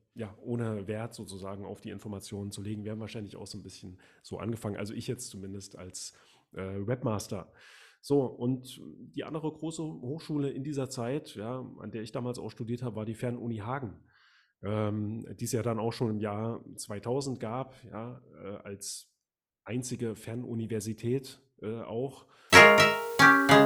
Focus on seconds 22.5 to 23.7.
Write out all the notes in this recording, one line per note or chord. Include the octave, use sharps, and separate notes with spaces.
G#3 F4 A#4 C#5 E5
A#4 E5
C#4 G4
C#3 G#3